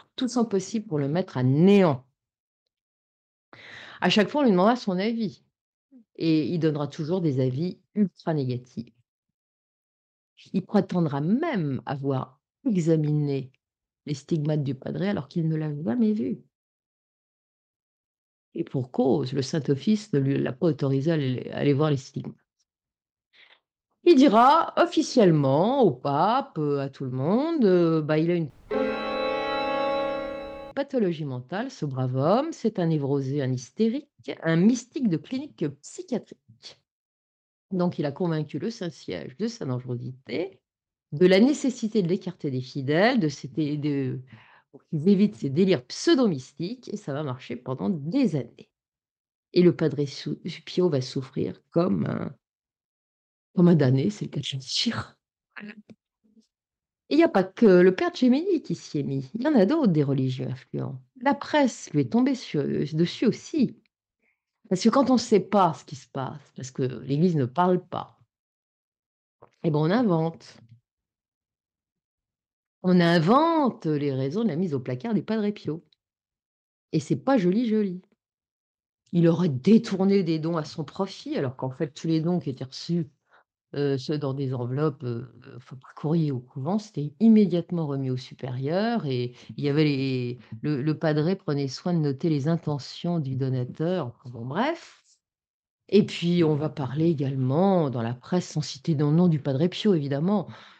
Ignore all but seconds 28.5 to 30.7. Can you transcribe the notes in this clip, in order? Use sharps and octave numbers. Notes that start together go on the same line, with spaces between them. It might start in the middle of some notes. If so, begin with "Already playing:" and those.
D#3 A3 C4 C#4 E6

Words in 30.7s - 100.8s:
pathologie mentale, ce brave homme, c'est un névrosé, un hystérique, un mystique de clinique psychiatrique. Donc il a convaincu le Saint-Siège de sa dangerosité, de la nécessité de l'écarter des fidèles, de, de, pour qu'ils évitent ces délires pseudo-mystiques, et ça va marcher pendant des années. Et le Padre Pio va souffrir comme un, comme un damné, c'est le cas de dire. Et il n'y a pas que le père Gemini qui s'y est mis, il y en a d'autres des religieux influents. La presse lui est tombée dessus aussi. Parce que quand on ne sait pas ce qui se passe, parce que l'Église ne parle pas, eh ben on invente on invente les raisons de la mise au placard des Padre Pio. Et c'est pas joli, joli. Il aurait détourné des dons à son profit, alors qu'en fait, tous les dons qui étaient reçus, euh, ceux dans des enveloppes, euh, par courrier au couvent, c'était immédiatement remis au supérieur et il y avait les, le, le padre prenait soin de noter les intentions du donateur. Bon, bref. Et puis, on va parler également dans la presse, sans citer le nom du Padre Pio, évidemment,